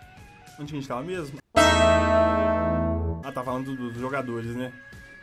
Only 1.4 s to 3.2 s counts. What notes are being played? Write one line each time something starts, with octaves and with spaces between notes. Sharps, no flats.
E2 A3 D#4 E5